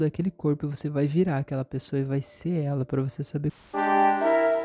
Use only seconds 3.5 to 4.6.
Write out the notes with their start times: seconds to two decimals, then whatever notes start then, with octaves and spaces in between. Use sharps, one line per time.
3.74 G#3 D4 G4
4.21 E4 A#4 E5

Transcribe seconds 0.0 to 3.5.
daquele corpo e você vai virar aquela pessoa e vai ser ela para você saber